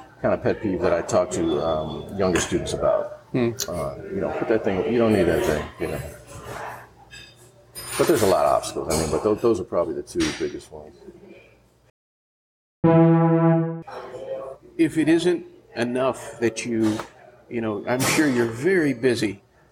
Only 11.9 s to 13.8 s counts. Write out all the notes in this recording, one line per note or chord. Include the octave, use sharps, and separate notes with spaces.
E3